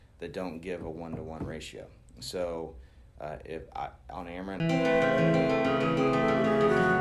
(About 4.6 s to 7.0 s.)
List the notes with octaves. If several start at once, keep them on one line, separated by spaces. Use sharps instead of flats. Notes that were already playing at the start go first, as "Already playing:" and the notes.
Already playing: E3
C4 C5
B4
A3
C#3 C5
C5
E3
C5
C4 A#4
A#4
A3 A4
C#3 G#4
E3 G#4
C4 G#4
A3
A4
C#3
G4
C#3 G#4
F2
F#4
F#3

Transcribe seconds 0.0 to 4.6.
that don't give a one-to-one ratio. So, uh, if I, on Ameren,